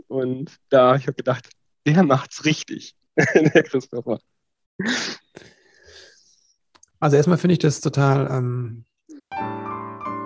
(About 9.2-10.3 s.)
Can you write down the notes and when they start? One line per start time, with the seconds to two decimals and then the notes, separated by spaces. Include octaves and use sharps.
9.32 G5
9.36 A2 G3 D4 A5
9.66 D6
9.71 C6
10.01 D6
10.05 A2 G3 D4 C6